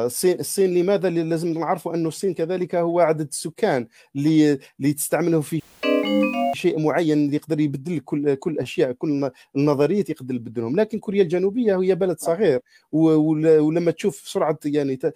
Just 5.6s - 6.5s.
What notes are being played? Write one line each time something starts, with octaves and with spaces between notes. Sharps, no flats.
C4 D4 G#4 B4 D5 D#5
G#3 D4 C5
B3 D6
C#5 F5